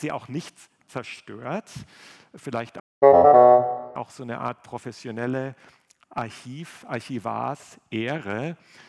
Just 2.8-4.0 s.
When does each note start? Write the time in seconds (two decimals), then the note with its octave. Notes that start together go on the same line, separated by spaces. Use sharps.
3.02 C#3
3.13 F2
3.23 D3
3.33 B2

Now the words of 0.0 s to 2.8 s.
sie auch nicht zerstört. Vielleicht